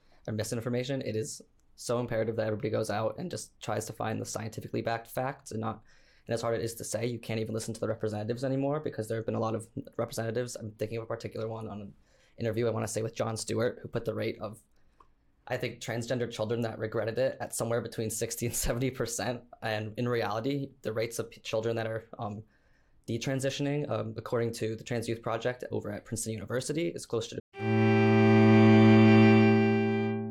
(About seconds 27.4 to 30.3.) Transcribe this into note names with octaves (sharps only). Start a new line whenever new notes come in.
A2 G4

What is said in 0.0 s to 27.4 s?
or misinformation, it is so imperative that everybody goes out and just tries to find the scientifically backed facts and not. And as hard it is to say, you can't even listen to the representatives anymore because there have been a lot of representatives. I'm thinking of a particular one on an interview I want to say with Jon Stewart, who put the rate of, I think, transgender children that regretted it at somewhere between 60 and 70 percent. And in reality, the rates of children that are um, detransitioning, um, according to the Trans Youth Project over at Princeton University, is closer to